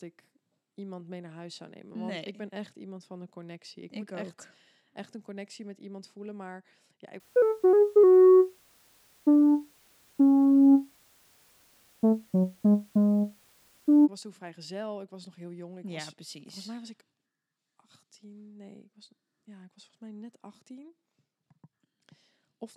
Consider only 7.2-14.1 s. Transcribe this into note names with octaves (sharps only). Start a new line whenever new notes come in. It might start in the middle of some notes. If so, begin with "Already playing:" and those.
B4
A4
F#4
G#4
G#4
F#4
D4
C#4
A3
F#3
G#3
G#3
D4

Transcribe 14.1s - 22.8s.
was toen vrijgezel. Ik was nog heel jong. Ik ja, was precies. Volgens mij was ik 18. Nee, ik was, ja, ik was volgens mij net 18. Of